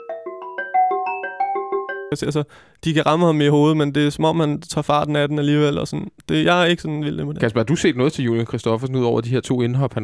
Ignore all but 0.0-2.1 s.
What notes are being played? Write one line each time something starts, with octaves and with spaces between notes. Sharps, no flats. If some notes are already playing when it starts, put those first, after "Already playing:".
Already playing: A#4
E5
F#4
B5
C#5
F#5
G4
A#5
C#5
G5
G4
G4
C#5